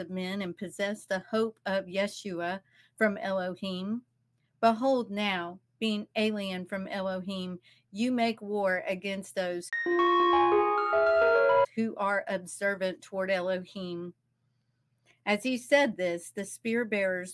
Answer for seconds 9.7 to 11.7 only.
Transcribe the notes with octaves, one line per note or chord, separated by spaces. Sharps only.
A#6
F4
C#6
F4
G#5
G#4
F6
E5
F6
A#4
C#5
B5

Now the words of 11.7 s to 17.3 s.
who are observant toward Elohim. As he said this, the spear bearers